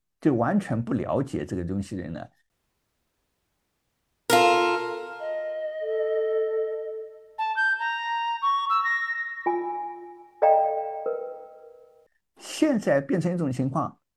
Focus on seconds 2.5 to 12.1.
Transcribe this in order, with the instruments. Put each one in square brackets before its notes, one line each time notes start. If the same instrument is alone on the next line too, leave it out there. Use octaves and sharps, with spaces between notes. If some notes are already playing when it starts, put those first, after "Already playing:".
[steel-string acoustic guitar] F4 A4 A#4
[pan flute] D#5
[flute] A4
[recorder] A5
G6
A#5
C#6
E6
A#6
[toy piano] F4 G#5
A4 D5 D#5 F5 G5 A#5
A#4 B4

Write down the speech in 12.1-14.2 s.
现在变成一种情况